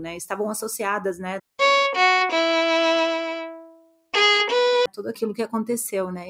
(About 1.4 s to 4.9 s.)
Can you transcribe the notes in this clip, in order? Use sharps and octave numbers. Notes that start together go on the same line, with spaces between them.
C#5
F#4
E4
G#4
B4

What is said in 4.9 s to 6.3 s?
Tudo aquilo que aconteceu, né?